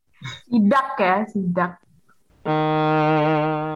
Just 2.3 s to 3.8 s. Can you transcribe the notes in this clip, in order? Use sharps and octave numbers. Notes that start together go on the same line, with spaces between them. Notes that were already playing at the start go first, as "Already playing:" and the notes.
D#3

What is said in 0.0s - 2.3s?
Sidak ya, sidak.